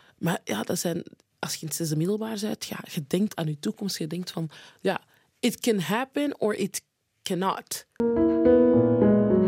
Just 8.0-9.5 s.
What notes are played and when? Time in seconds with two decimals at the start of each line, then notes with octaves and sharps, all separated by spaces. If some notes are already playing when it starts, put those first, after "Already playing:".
Already playing: A#3
8.16 E4
8.45 B3
8.73 A#2
9.02 G#3
9.30 F#3